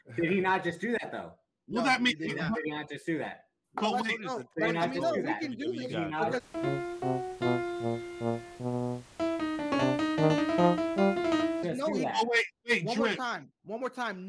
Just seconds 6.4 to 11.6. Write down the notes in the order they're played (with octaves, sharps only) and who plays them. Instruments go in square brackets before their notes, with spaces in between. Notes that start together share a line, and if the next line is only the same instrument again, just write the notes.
[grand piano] E4
[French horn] C#3 [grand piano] F4
[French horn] C3 [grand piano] F#4
[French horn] B2 [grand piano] F4
[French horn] A#2
A#2
B2
[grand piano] E4
D#4
D4
C#4
[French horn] C3 [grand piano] D4
[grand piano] D#4
[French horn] D#3 [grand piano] D4
[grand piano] D4
D#4
E4
[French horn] F3 [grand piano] D#4
[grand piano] E4
[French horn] G3 [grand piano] F4
[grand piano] F4
E4
D#4
E4